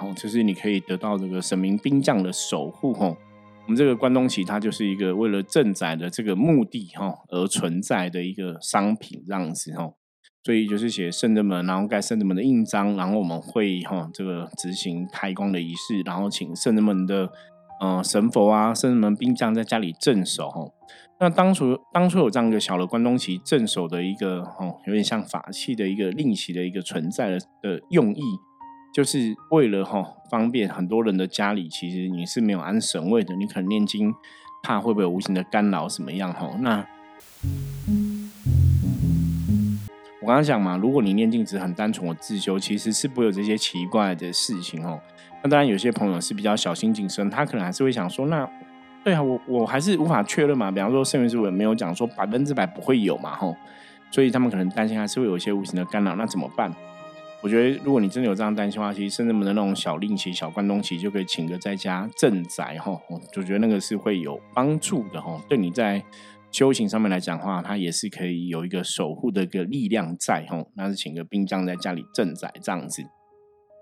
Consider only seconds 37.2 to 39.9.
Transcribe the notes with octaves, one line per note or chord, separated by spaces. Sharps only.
F#1 C#3
G#3
F2 A2 C3
B2 F#3 B3 C#4
E1 E3 C4
G#2 G#3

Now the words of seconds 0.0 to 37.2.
哈，就是你可以得到这个神明兵将的守护哈。我们这个关东旗它就是一个为了镇宅的这个目的哈而存在的一个商品这样子哈。所以就是写圣人门，然后盖圣人门的印章，然后我们会哈这个执行开光的仪式，然后请圣人门的呃神佛啊、圣人门兵将在家里镇守哈。那当初当初有这样一个小的关东旗镇守的一个哈，有点像法器的一个令旗的一个存在的的用意，就是为了哈方便很多人的家里，其实你是没有安神位的，你可能念经怕会不会无形的干扰什么样哈那。